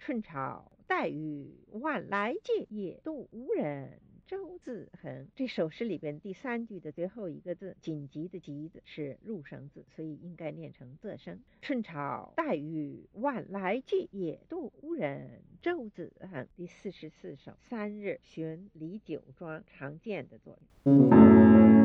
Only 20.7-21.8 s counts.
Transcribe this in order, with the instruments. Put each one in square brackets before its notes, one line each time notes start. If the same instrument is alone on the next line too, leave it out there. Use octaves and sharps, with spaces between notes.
[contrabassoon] C#3
B2
[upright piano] F#2 [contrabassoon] A2
[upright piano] C#4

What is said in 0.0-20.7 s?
春潮带雨晚来借，野渡无人。周字横，这首诗里边第三句的最后一个字“紧急”的“急”字是入声字，所以应该念成仄声。春潮带雨晚来借，野渡无人。周字横。第四十四首《三日寻李九庄》常见的作品。